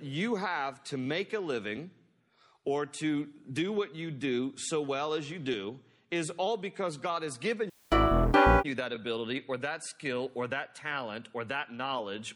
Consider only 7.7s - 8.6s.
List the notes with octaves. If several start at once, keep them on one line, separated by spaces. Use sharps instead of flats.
G#1 E4 F#4 D5
E1
C#4 D4 G4 B4
A#1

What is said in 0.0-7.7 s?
you have to make a living or to do what you do so well as you do is all because God has given